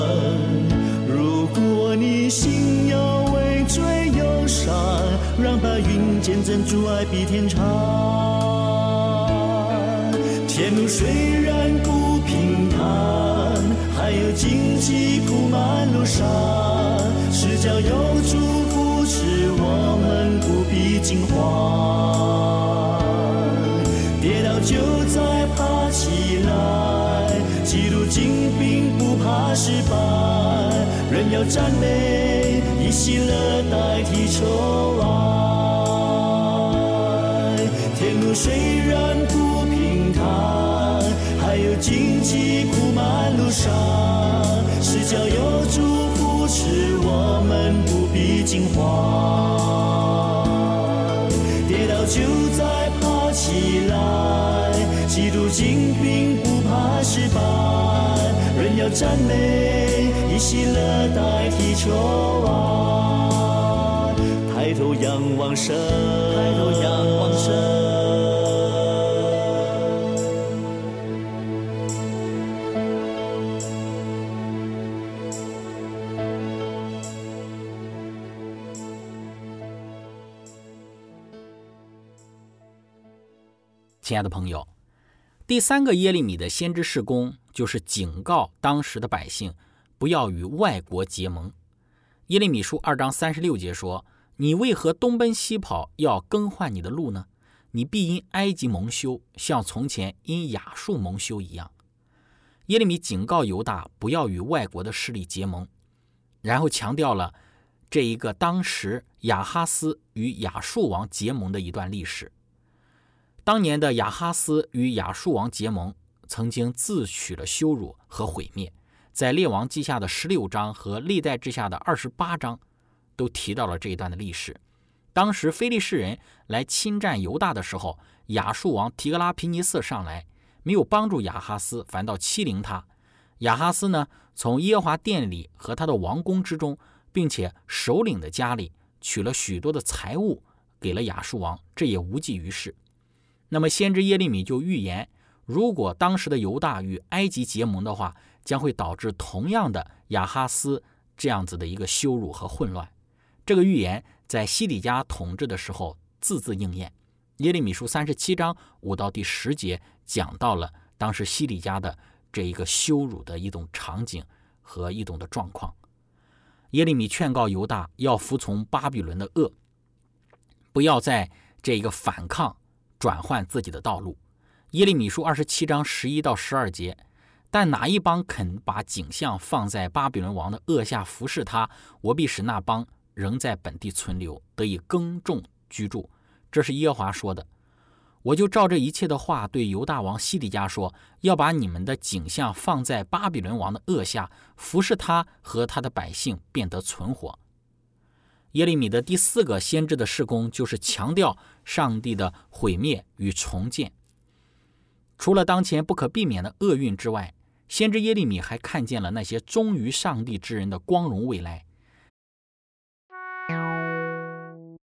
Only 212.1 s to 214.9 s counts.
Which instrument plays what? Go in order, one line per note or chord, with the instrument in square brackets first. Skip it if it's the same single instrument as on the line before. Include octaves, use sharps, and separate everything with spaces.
[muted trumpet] F#4
[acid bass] E3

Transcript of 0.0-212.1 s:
如果你心有畏罪忧伤，让白云见证主爱比天长。前路虽然不平坦，还有荆棘铺满路上，是叫有祝人要赞美，以喜乐代替愁哀。天路虽然不平坦，还有荆棘铺满路上，是叫有祝福使我们不必惊慌。跌倒就再爬起来，基督精兵不怕失败，人要赞美，代替愁哀。抬头仰望神，抬头仰望神。亲爱的朋友，第三个耶利米的先知事工就是警告当时的百姓不要与外国结盟。耶利米书二章三十六节说：“你为何东奔西跑，要更换你的路呢？你必因埃及蒙羞，像从前因亚述蒙羞一样。”耶利米警告犹大不要与外国的势力结盟，然后强调了这一个当时亚哈斯与亚述王结盟的一段历史。当年的亚哈斯与亚述王结盟，曾经自取了羞辱和毁灭。在列王记下的十六章和历代志下的二十八章，都提到了这一段的历史。当时非利士人来侵占犹大的时候，亚述王提格拉皮尼瑟上来，没有帮助亚哈斯，反倒欺凌他。亚哈斯呢，从耶和华殿里和他的王宫之中，并且首领的家里取了许多的财物，给了亚述王，这也无济于事。那么，先知耶利米就预言，如果当时的犹大与埃及结盟的话，将会导致同样的亚哈斯这样子的一个羞辱和混乱。这个预言在西底家统治的时候字字应验。耶利米书三十七章五到第十节讲到了当时西底家的这一个羞辱的一种场景和一种的状况。耶利米劝告犹大要服从巴比伦的恶，不要在这一个反抗。转换自己的道路。耶利米书二十七章十一到十二节，但哪一帮肯把景象放在巴比伦王的恶下服侍他，我必使那帮仍在本地存留，得以耕种居住。这是耶和华说的。我就照这一切的话对犹大王西底家说：要把你们的景象放在巴比伦王的恶下，服侍他和他的百姓，变得存活。耶利米的第四个先知的事工，就是强调上帝的毁灭与重建。除了当前不可避免的厄运之外，先知耶利米还看见了那些忠于上帝之人的光荣未来。